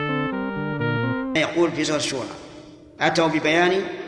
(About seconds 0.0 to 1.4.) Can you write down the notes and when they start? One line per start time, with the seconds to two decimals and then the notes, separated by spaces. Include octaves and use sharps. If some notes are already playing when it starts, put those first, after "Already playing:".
Already playing: D3 A4
0.09 C4
0.32 G3 A#4
0.56 D3
0.79 A#2 A#4
1.03 C4